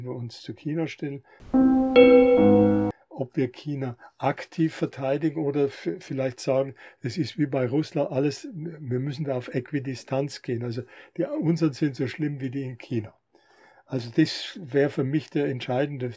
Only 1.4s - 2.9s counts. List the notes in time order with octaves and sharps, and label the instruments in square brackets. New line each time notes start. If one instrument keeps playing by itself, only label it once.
[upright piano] C4
[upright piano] C4 [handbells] B4
[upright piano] G#2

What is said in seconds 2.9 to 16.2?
ob wir China aktiv verteidigen oder vielleicht sagen, es ist wie bei Russland alles, wir müssen da auf Äquidistanz gehen. Also die unseren sind so schlimm wie die in China. Also das wäre für mich der entscheidende,